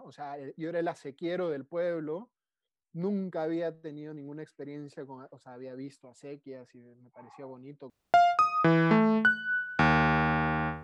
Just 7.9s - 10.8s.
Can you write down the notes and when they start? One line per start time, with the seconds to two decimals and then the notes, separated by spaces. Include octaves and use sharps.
8.14 F5
8.39 D#6
8.64 E3
8.91 A3
9.25 F#6
9.79 D#2